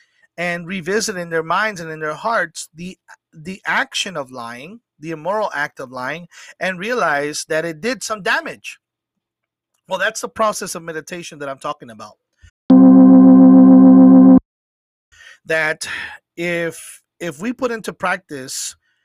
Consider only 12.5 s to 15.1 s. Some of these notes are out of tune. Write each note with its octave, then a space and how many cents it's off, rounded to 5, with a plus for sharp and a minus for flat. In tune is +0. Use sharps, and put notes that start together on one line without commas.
F#3 +45 C4 -5